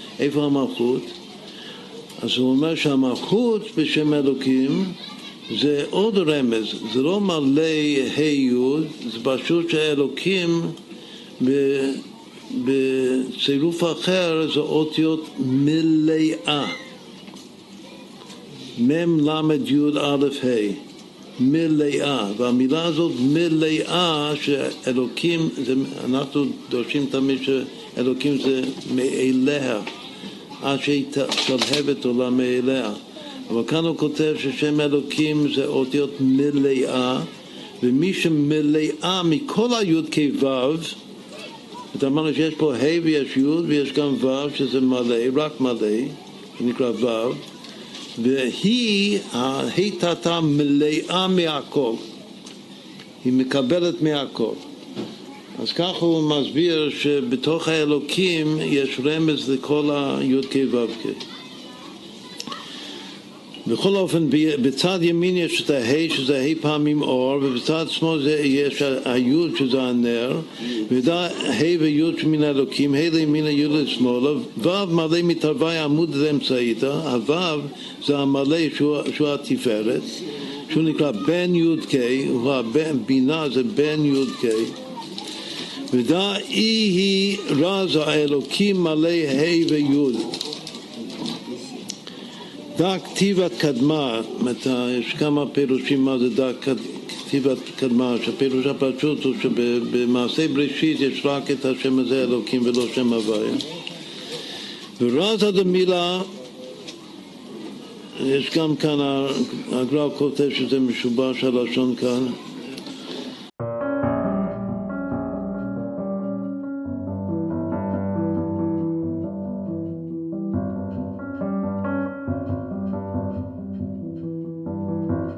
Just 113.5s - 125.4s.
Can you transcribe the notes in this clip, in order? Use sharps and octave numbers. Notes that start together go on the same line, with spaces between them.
A#2
C#4
A#1
G3
G3
A#1
C#4
A#1
G3
C#4
A#2
G3
C#4
C#4
C#4
G1
G2
E3
G1
G2
G2
E3
G2
E3
E3
G1
G2
G1
E3
E3
E3
G3
G#1
G2
G#1
C#4
G3
G2
C#4
C#4
G#1
G#1
G3
G2
G#1
G#1
G3
G#1
E3
E3
E3
G2
E3
G#1